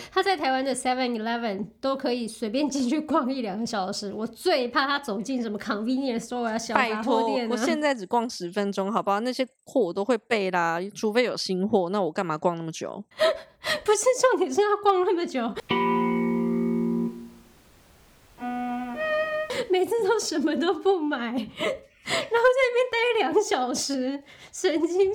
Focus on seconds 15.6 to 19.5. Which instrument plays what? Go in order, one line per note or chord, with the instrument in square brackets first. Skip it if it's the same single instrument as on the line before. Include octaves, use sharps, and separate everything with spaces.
[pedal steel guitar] F3 A#3 G4 F#5 B5
[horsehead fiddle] B3
D#5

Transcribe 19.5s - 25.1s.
每次都什么都不买。然后在那边待两小时，神经病。